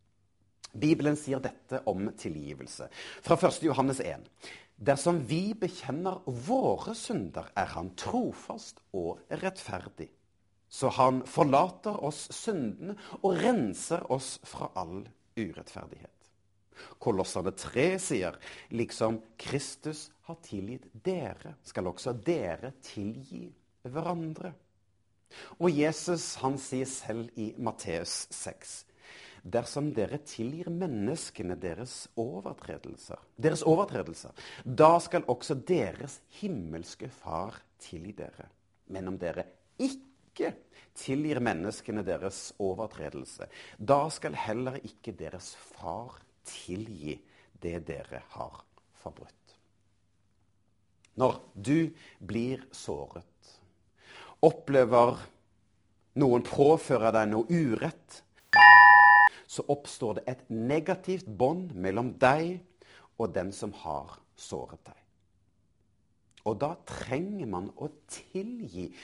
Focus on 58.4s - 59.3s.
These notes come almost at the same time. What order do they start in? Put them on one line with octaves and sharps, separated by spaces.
A6 G#5 B5 A#6